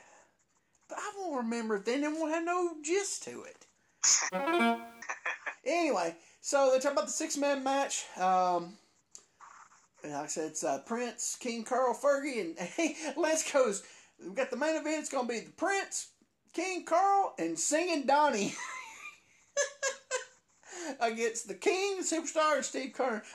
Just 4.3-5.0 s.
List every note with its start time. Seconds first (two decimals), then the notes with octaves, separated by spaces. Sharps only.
4.33 F#3
4.39 C#4
4.46 E4
4.52 F4
4.58 A#3